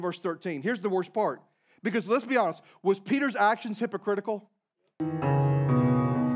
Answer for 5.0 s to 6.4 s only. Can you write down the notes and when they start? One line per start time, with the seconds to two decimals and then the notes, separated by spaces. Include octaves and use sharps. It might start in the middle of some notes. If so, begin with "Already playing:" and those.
Already playing: D#3 E3
5.22 C#3
5.69 B2
6.15 B2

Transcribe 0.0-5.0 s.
verse 13. Here's the worst part. Because let's be honest, was Peter's actions hypocritical?